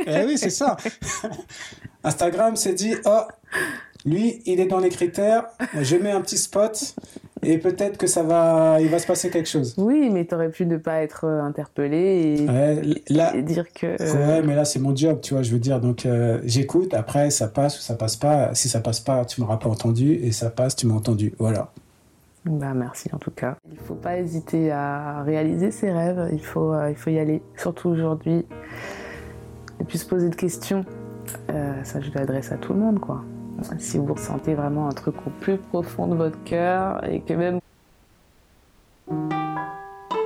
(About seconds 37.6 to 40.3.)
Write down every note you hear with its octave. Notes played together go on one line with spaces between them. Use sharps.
D#3 F#4
G4
B5 G#6
A4 B5